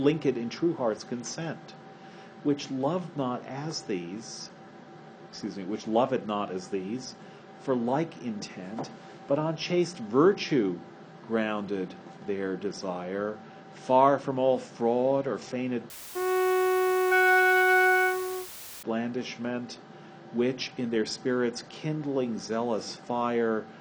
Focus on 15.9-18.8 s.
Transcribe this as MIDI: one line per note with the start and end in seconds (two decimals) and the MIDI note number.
16.17 18.42 66
17.12 18.19 78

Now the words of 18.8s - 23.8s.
blandishment, which in their spirits kindling zealous fire,